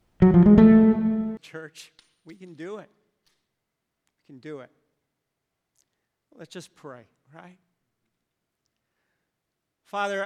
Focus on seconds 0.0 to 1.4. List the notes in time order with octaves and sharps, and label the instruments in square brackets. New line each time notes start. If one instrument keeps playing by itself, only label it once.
[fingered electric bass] F#3
F3
G#3
A3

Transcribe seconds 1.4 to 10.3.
church, we can do it. Can do it. Let's just pray, right? Father,